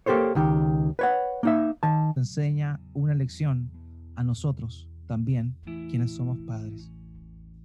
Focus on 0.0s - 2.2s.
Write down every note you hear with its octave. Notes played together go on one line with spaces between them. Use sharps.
A#3 G4 A4 C5 C#5
C#2 D#3 G4
B4 C#5 F#5
A#3 D#4 E5
D#3 A5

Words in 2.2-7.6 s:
enseña una lección a nosotros también, quienes somos padres.